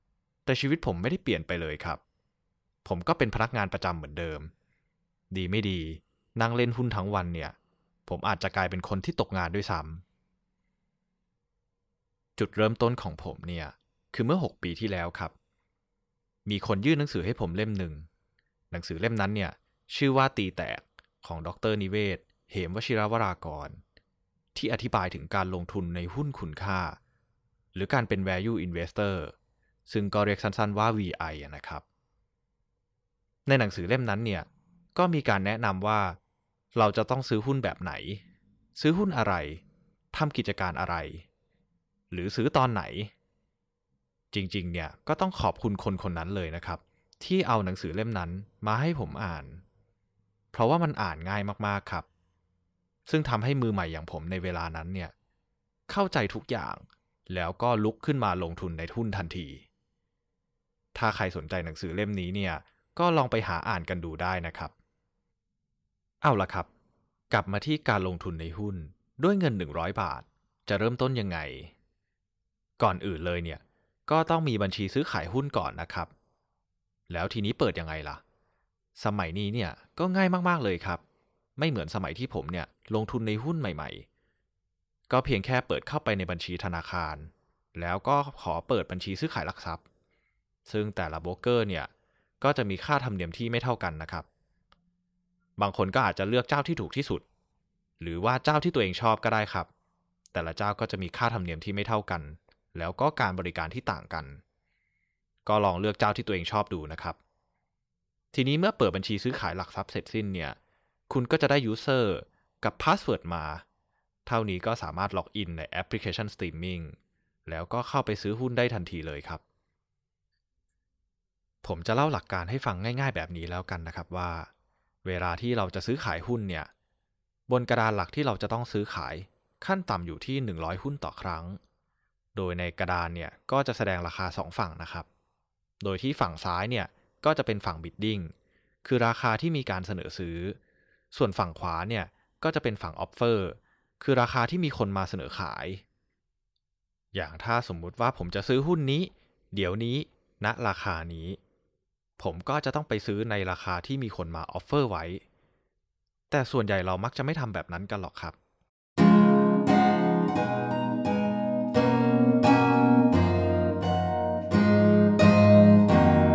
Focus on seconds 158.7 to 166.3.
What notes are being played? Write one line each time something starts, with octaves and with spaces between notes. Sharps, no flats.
C#3 F3 G#3 D#4
C#3 F3 G#3 D#4 F#5
F#5
B2 G#3 D#4 G#5
A#5
B2 G#3 D#4 G#5
B2 A#3 C#4
B2 A#3 C#4 G#5
F#2 F3 A#3 D#4
F#2 F3 A#3 D#4 F#5
G#2 F3 G#3 D#4
G#2 F3 G#3 D#4 D#5
F2 D#3 F#3 A#3 D#4